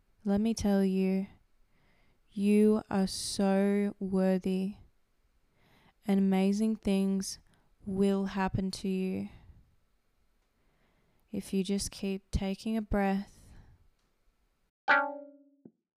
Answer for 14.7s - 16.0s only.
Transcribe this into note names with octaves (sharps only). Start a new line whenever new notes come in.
C#4 D4 G5